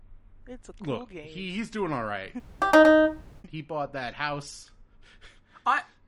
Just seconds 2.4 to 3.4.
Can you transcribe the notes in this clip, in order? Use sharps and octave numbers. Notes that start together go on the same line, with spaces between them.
G4
D#4
D#4